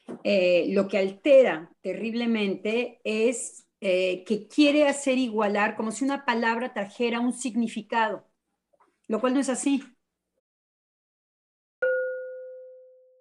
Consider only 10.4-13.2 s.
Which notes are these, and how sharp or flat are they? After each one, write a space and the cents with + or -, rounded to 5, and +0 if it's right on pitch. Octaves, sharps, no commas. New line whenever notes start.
C5 -35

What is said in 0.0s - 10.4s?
eh, lo que altera terriblemente es eh, que quiere hacer igualar como si una palabra trajera un significado, lo cual no es así.